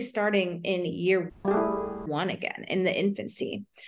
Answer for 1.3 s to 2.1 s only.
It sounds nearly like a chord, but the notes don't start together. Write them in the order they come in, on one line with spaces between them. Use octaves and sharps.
G3 G4 G#4 A3 E4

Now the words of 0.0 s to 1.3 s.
starting in year